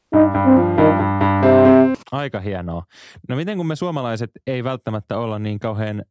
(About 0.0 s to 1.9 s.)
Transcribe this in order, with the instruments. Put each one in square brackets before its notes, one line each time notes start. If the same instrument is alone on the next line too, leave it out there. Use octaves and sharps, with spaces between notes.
[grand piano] G2 [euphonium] D#4
[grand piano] G2
[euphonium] C4
[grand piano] F3
[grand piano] G2 [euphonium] D#3
[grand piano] G2
G2
[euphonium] C3 [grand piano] C4
[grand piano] C4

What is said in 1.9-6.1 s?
Aika hienoa. No miten kun me suomalaiset ei välttämättä olla niin kauhean